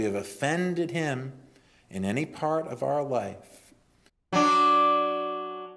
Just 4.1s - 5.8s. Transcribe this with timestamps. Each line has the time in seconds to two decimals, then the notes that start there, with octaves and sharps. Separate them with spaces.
4.33 F#3 D4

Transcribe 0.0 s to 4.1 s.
have offended Him in any part of our life,